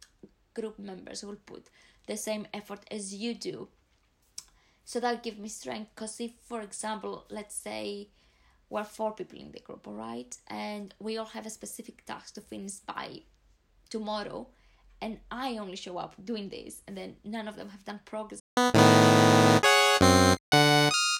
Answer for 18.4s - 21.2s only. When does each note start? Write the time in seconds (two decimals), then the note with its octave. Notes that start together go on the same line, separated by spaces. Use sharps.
18.57 B3
18.74 A2 D#3 B3
19.63 G#4 C#5 F#5
20.01 F#2 C4 C7
20.52 D3 F#5
20.91 D#6 F6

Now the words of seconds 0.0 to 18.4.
group members will put the same effort as you do so that give me strength because if for example let's say we're four people in the group all right and we all have a specific task to finish by tomorrow. And i only show up doing this and then none of them have done progress.